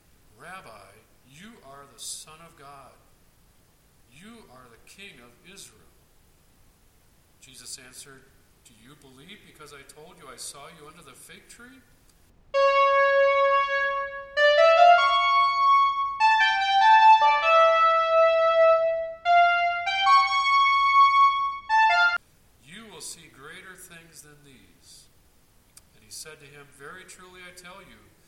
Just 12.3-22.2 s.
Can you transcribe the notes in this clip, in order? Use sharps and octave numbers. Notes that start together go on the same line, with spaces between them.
C#5
D5
E5
F5
C#6
A5
G5
G5
A5
A5
D5
E5
F5
G5
C#6
C#6
A5
F5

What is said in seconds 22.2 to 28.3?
You will see greater things than these. And he said to him, Very truly I tell you,